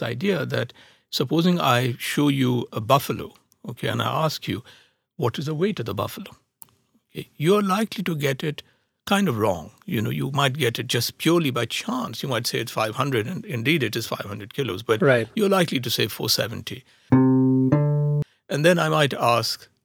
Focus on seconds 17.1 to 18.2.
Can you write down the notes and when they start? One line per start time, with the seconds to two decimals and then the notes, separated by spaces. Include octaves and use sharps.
17.12 C3
17.72 D3